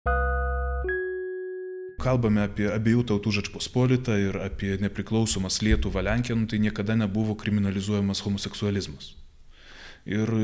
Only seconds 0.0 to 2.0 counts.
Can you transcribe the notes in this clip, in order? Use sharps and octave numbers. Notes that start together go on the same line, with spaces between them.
C2 B4 F5 D#6 F#6
F#4 G#6